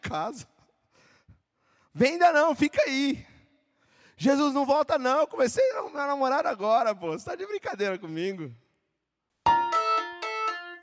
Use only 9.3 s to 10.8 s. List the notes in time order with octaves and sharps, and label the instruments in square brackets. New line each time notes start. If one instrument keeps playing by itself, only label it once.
[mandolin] F4 [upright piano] A#5
[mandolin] A4 E5
F4
A4 E5
F4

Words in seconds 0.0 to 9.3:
casa. Vem ainda não, fica aí. Jesus não volta não, eu comecei a namorar agora, pô. Você está de brincadeira comigo.